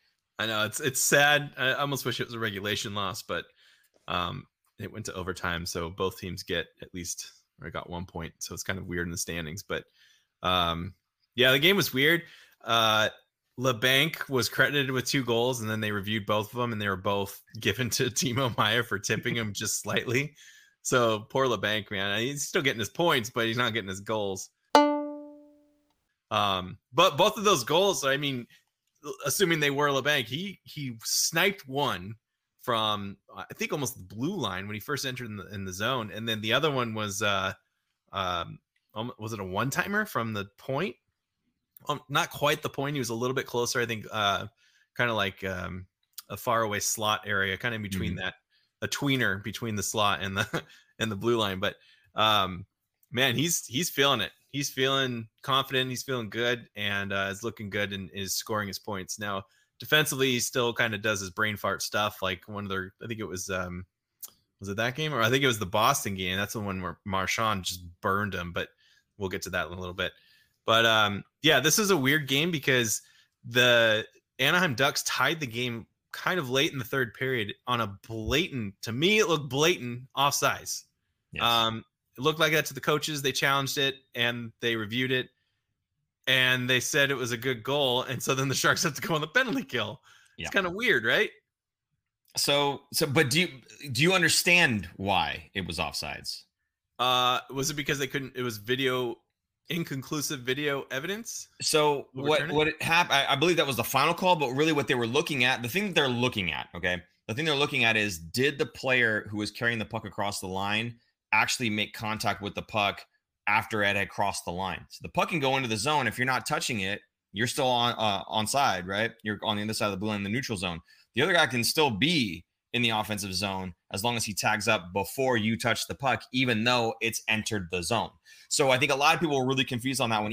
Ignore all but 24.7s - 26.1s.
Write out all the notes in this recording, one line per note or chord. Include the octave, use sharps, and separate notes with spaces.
D4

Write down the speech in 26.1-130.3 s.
Um, but both of those goals, I mean, assuming they were Labanc, he he sniped one from I think almost the blue line when he first entered in the in the zone, and then the other one was uh, um, was it a one timer from the point? Um, not quite the point. He was a little bit closer, I think. Uh, kind of like um, a faraway slot area, kind of between mm-hmm. that a tweener between the slot and the and the blue line. But um, man, he's he's feeling it. He's feeling confident. He's feeling good, and uh, is looking good and is scoring his points now. Defensively, he still kind of does his brain fart stuff. Like one of their, I think it was um, was it that game or I think it was the Boston game. That's the one where Marchand just burned him. But we'll get to that in a little bit. But um, yeah, this is a weird game because the Anaheim Ducks tied the game kind of late in the third period on a blatant, to me, it looked blatant offsides. Yes. Um, it looked like that to the coaches. They challenged it and they reviewed it and they said it was a good goal. And so then the Sharks have to go on the penalty kill. Yeah. It's kind of weird, right? So, so, but do you do you understand why it was offsides? Uh, was it because they couldn't? It was video inconclusive video evidence. So what what it happened? I, I believe that was the final call, but really what they were looking at, the thing that they're looking at, okay, the thing they're looking at is did the player who was carrying the puck across the line actually make contact with the puck after it had crossed the line? So the puck can go into the zone if you're not touching it. You're still on uh, on side, right? You're on the other side of the blue line, the neutral zone. The other guy can still be in the offensive zone as long as he tags up before you touch the puck, even though it's entered the zone. So I think a lot of people were really confused on that one.